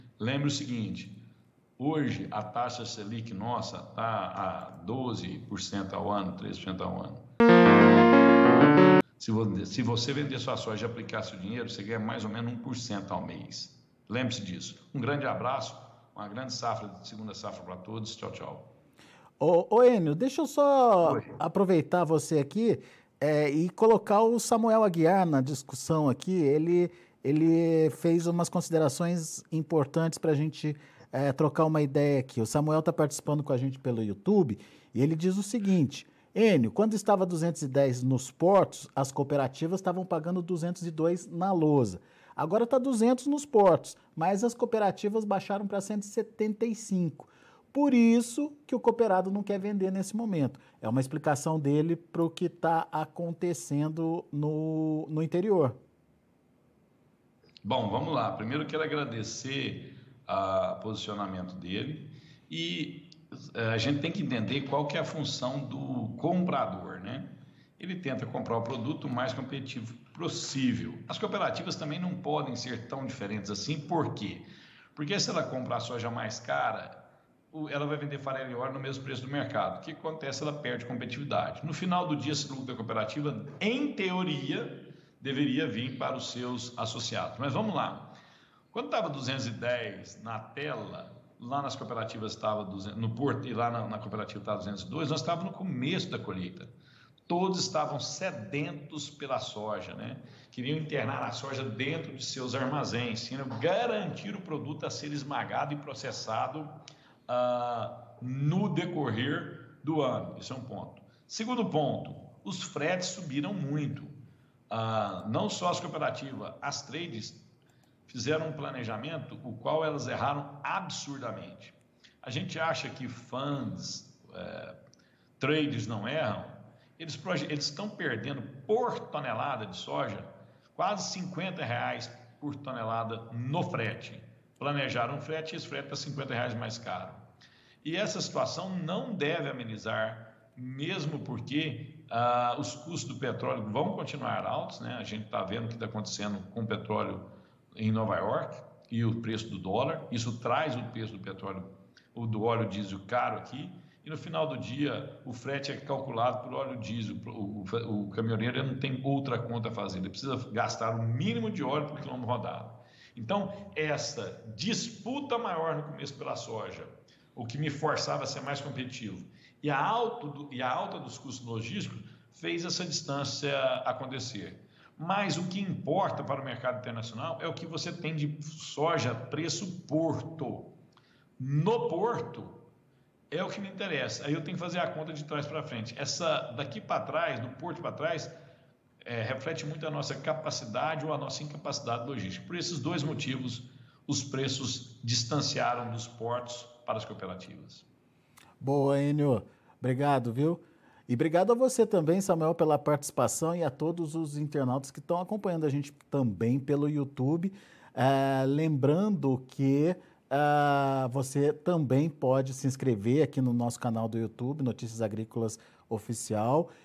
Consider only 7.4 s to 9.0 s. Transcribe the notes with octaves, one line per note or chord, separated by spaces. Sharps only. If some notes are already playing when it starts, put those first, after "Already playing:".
Already playing: A#3
F3
G#2
A#3
F4
C#4
F4
B2
D3
F#3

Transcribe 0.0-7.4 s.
Lembre o seguinte: hoje a taxa Selic nossa está a 12% ao ano, 13% ao ano.